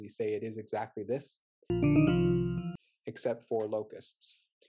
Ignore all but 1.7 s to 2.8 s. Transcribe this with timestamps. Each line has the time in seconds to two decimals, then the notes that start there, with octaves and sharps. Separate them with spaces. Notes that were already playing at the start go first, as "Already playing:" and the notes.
Already playing: A#1 A#2 F3 F4
1.83 D3 D4
1.96 D#3 D#4
2.07 C2 C3 D#3 F3 F4
2.58 E3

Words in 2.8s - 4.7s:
except for locusts.